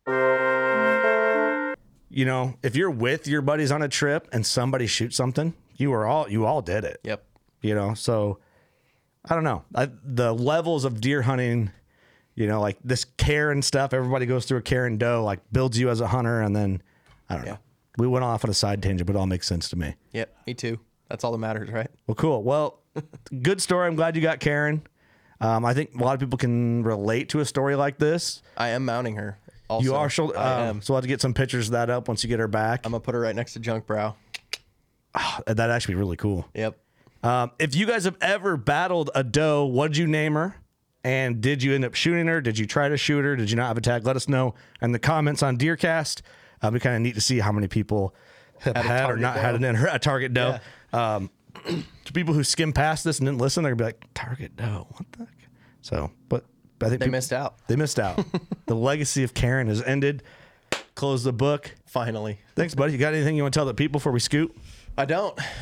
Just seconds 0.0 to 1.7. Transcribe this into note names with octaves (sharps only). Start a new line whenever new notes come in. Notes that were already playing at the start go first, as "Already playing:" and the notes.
C3 A#4 C5
C3
A3
A3
D4